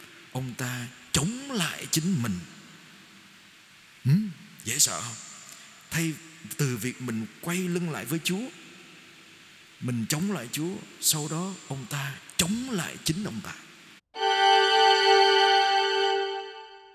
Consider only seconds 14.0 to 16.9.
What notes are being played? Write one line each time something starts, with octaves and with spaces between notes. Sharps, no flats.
G4 A4 F#6 G6